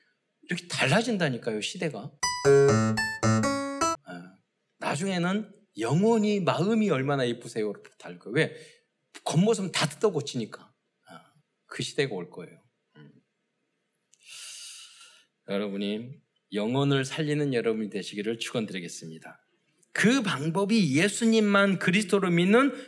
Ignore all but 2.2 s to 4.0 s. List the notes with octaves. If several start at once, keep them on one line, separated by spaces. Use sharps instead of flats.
B5
C#3
A2
A5
A2
C#4
E4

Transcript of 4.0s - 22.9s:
아. 나중에는 영원히 마음이 얼마나 예쁘세요 다를 거예요. 왜 겉모습 다 뜯어 고치니까 아. 그 시대가 올 거예요. 음. 여러분이 영혼을 살리는 여러분이 되시기를 축원드리겠습니다. 그 방법이 예수님만 그리스도로 믿는